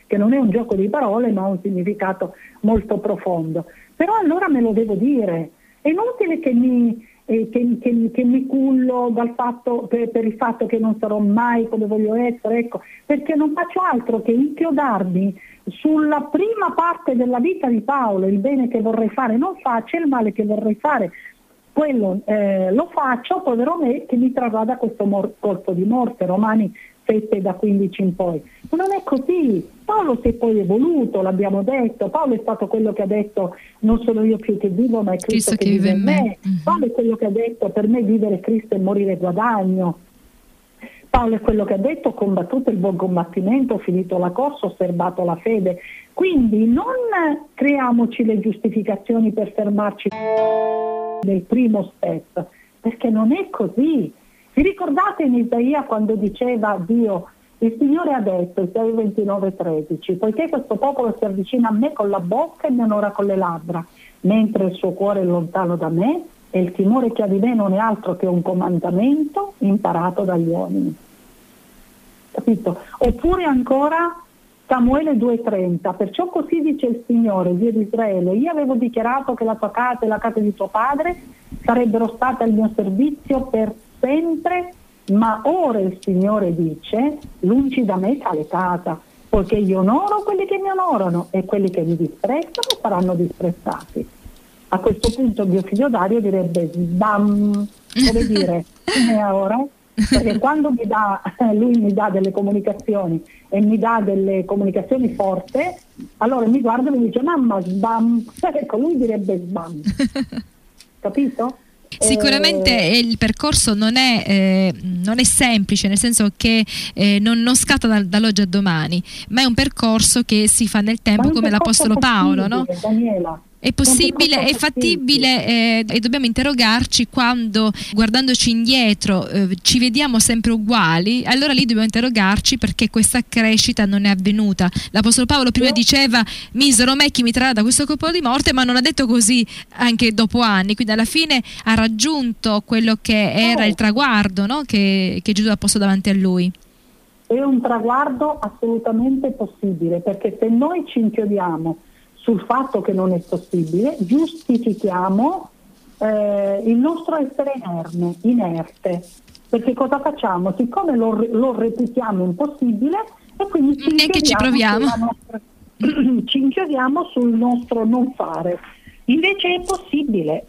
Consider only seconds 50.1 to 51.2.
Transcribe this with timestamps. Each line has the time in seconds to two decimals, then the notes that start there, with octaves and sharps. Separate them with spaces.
50.11 A3
50.37 F4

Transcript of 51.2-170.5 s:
nel primo step, perché non è così. Vi ricordate in Isaia quando diceva Dio il Signore ha detto, Isaia 29, 13, poiché questo popolo si avvicina a me con la bocca e mi onora con le labbra, mentre il suo cuore è lontano da me e il timore che ha di me non è altro che un comandamento imparato dagli uomini. Capito? Oppure ancora Samuele 2,30, perciò così dice il Signore, Dio di Israele, io avevo dichiarato che la tua casa e la casa di tuo padre sarebbero state al mio servizio per sempre ma ora il Signore dice, lungi da me tale casa, poiché io onoro quelli che mi onorano e quelli che mi disprezzano saranno disprezzati. A questo punto mio figlio Dario direbbe bam, come dire, come ora? Perché quando mi dà, lui mi dà delle comunicazioni e mi dà delle comunicazioni forti, allora mi guarda e mi dice mamma sbam, ecco lui direbbe sbam, capito? Sicuramente eh, il percorso non è, eh, non è, semplice, nel senso che eh, non, non, scatta da, dall'oggi a domani, ma è un percorso che si fa nel tempo come l'Apostolo Paolo. No? Daniela, è possibile, è fattibile eh, e dobbiamo interrogarci quando guardandoci indietro eh, ci vediamo sempre uguali, allora lì dobbiamo interrogarci perché questa crescita non è avvenuta. L'Apostolo Paolo prima diceva misero me chi mi trarrà da questo colpo di morte, ma non ha detto così anche dopo anni, quindi alla fine ha raggiunto quello che era il traguardo no? che, che Gesù ha posto davanti a lui. È un traguardo assolutamente possibile perché se noi ci inchiodiamo sul fatto che non è possibile, giustifichiamo eh, il nostro essere inerme, inerte. Perché cosa facciamo? Siccome lo, lo reputiamo impossibile e quindi ci ci proviamo. Nostra, ci inchiodiamo sul nostro non fare. Invece è possibile,